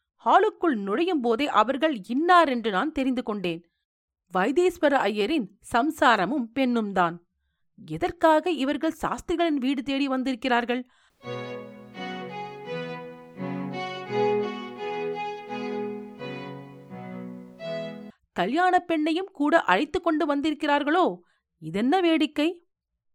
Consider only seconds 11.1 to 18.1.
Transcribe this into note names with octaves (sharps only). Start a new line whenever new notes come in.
B2 G#3 B3 C#5
C#3 F#3 B3 F#4
G#4
E3 B3 B4
C#3 F#3 B3
F#4
B2 G#3 B3 G#4
F#4
E3 B3 G#4
G#4
B2 G#3 B3 G#4
C#3 F#3 B3 B4
B2 F#3 B3
E3 G#3 B3 E5